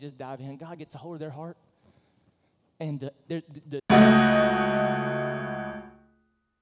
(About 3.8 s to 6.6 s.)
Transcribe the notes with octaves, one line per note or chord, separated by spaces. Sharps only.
C#2 A3 F#4 D#5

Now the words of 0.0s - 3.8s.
just dive in. God gets a hold of their heart, and the, the,